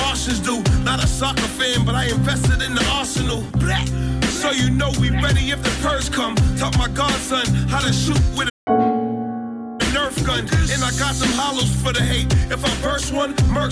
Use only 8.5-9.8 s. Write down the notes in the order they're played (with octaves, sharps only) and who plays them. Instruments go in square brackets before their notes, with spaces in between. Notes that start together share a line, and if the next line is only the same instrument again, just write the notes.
[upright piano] A#2 A3 C#4 F#5